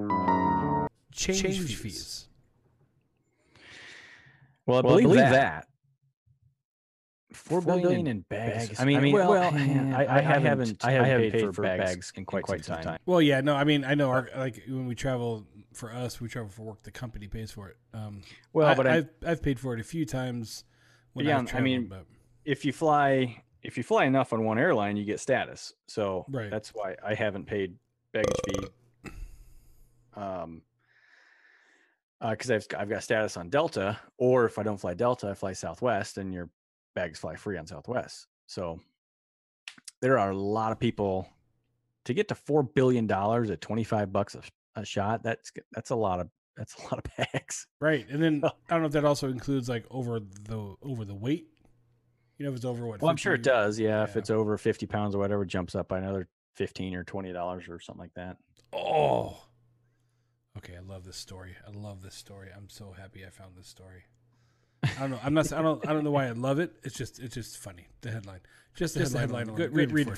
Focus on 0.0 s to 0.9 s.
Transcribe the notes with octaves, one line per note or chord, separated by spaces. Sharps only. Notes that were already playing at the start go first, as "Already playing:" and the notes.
Already playing: G#2
F#2 B5
F#2 A#5
D2
D3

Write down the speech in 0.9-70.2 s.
change, change fees. fees. well, I Well, I believe, believe that. that. Four billion in bags. I mean, well, I, I, haven't, I haven't paid, for bags in quite, some time. Well, yeah, no, I mean, I know, our, like when we travel for us, we travel for work. The company pays for it. Um, Well, I, but I- I've I've paid for it a few times. When yeah, I've I traveled, mean, but if you fly, if you fly enough on one airline, you get status. So Right. that's why I haven't paid baggage fee. Um, because I've I've got status on Delta, or if I don't fly Delta, I fly Southwest, and your bags fly free on Southwest. So there are a lot of people to get to four billion dollars at twenty five bucks a, a shot. That's that's a lot of that's a lot of bags. right, and then I don't know if that also includes like over the over the weight. You know, if it's over what? Well, I'm sure it does. Yeah, if it's over 50 pounds or whatever, it jumps up by another 15 or 20 dollars or something like that. Oh. Okay, I love this story. I love this story. I'm so happy I found this story. I don't know. I'm not. I don't. I don't know why I love it. It's just. It's just funny. The headline. Just, Just the the headline. headline Good. alone. Read, Read read, it it